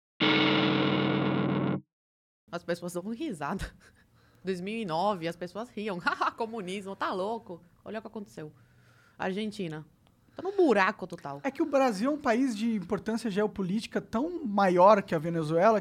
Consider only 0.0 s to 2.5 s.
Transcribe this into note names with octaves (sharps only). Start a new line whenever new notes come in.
G2 C#3 D#4 A4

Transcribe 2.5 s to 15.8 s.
As pessoas davam risada. 2009, as pessoas riam. Haha, comunismo, tá louco. Olha o que aconteceu. Argentina. Tá num buraco total. É que o Brasil é um país de importância geopolítica tão maior que a Venezuela